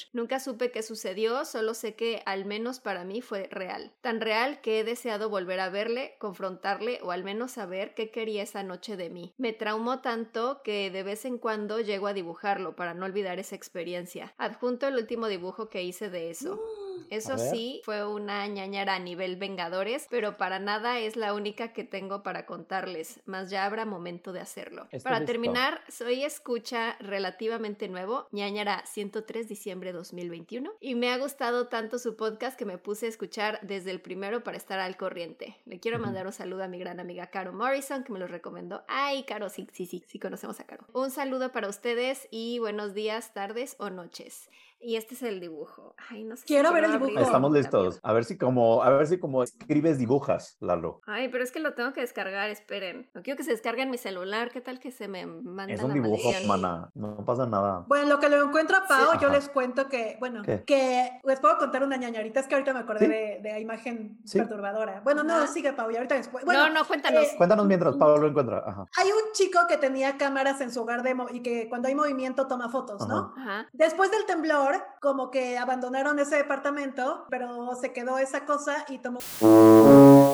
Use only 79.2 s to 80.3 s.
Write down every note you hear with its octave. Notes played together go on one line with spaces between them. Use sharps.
A2
C#3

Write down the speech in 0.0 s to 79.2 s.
Nunca supe qué sucedió, solo sé que al menos para mí fue real. Tan real que he deseado volver a verle, confrontarle o al menos saber qué quería esa noche de mí. Me traumó tanto que de vez en cuando llego a dibujarlo para no olvidar esa experiencia. Adjunto el último dibujo que hice de eso. Eso sí, fue una ñañara a nivel Vengadores, pero para nada es la única que tengo para contarles, más ya habrá momento de hacerlo. Estoy para listo. terminar, soy escucha relativamente nuevo, ñañara 103 diciembre 2021, y me ha gustado tanto su podcast que me puse a escuchar desde el primero para estar al corriente. Le quiero mandar un saludo a mi gran amiga Caro Morrison, que me lo recomendó. Ay, Caro, sí, sí, sí, sí conocemos a Caro. Un saludo para ustedes y buenos días, tardes o noches. Y este es el dibujo. Ay, no sé si Quiero ver el dibujo. Estamos listos. A ver si como, a ver si como escribes dibujas, Lalo. Ay, pero es que lo tengo que descargar, esperen. No quiero que se descargue en mi celular. ¿Qué tal que se me manda Es la un dibujo, mana. No pasa nada. Bueno, lo que lo encuentro a Pau, Sí. yo Ajá. les cuento que, bueno, ¿Qué? que les puedo contar una ñañarita, es que ahorita me acordé Sí. de, de la imagen Sí. perturbadora. Bueno, no, Ajá. sigue Pau, y ahorita después. Bueno, no, no, cuéntanos. eh, Cuéntanos mientras Pablo lo encuentra. Ajá. hay un chico que tenía cámaras en su hogar de mo- y que cuando hay movimiento toma fotos, ¿no? Ajá. Después del temblor, como que abandonaron ese departamento, pero se quedó esa cosa y tomó